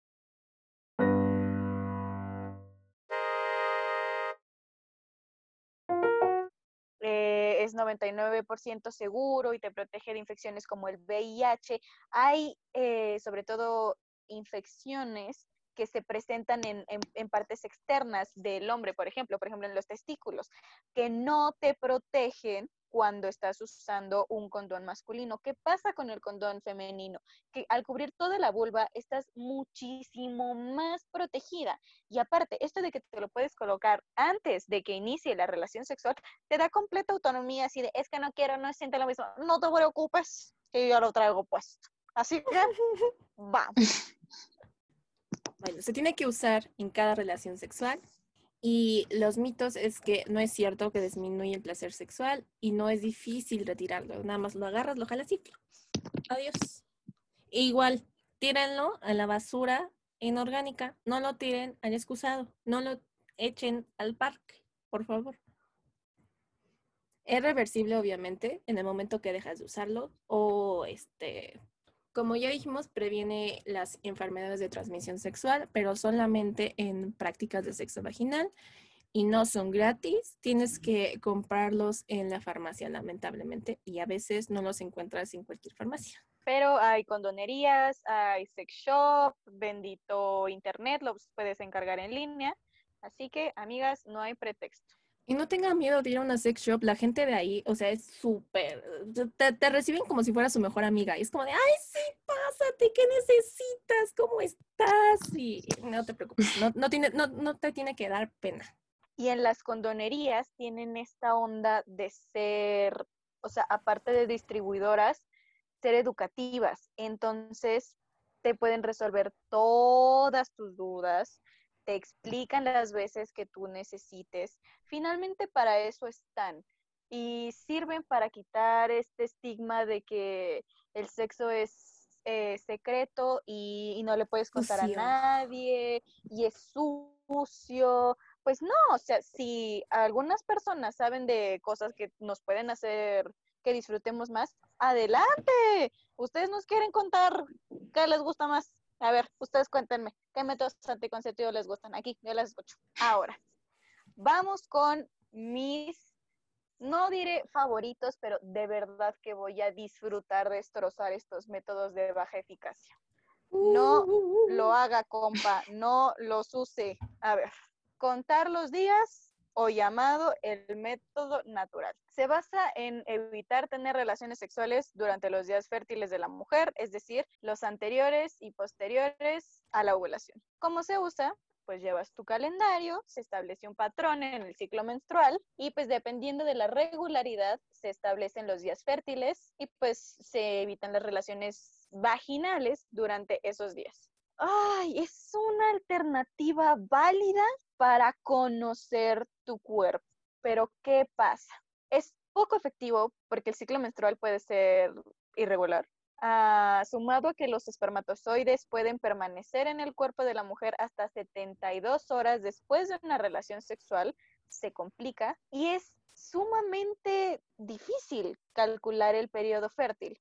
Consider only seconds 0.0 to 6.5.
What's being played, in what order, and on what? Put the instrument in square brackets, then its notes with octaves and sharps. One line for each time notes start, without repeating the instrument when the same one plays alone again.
[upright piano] G2 B3 B4 A#6
[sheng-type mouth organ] G#4 A#4 C5 D#5
[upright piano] F4
A#4
F#4